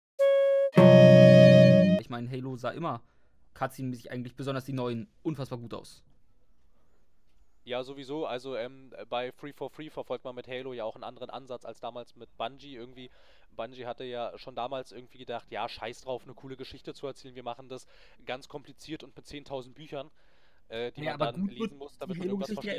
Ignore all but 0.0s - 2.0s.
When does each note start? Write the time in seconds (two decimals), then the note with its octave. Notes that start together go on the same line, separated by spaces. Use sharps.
0.19 C#5
0.77 G2 C3 F3 F#3 C#5 D#5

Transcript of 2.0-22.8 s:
Ich meine, Halo sah immer Cutscene-mäßig eigentlich, besonders die neuen, unfassbar gut aus. Ja, sowieso. Also ähm, bei Free for Free verfolgt man mit Halo ja auch einen anderen Ansatz als damals mit Bungie. Irgendwie, Bungie hatte ja schon damals irgendwie gedacht, ja, scheiß drauf, eine coole Geschichte zu erzählen. Wir machen das ganz kompliziert und mit 10.000 Büchern, äh, die Ja, man dann gut lesen muss, damit die man irgendwas Halo-Geschichte ja versteht.